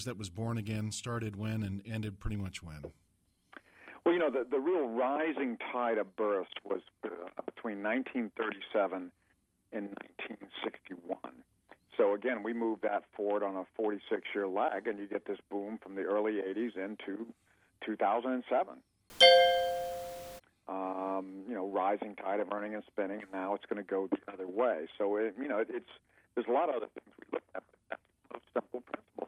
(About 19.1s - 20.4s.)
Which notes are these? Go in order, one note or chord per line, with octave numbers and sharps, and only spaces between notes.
C5 F5 G7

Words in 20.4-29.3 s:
Um, you know, rising tide of earning and spending, and now it's going to go the other way. So, it, you know, it, it's there's a lot of other things we look at, but that's most simple principle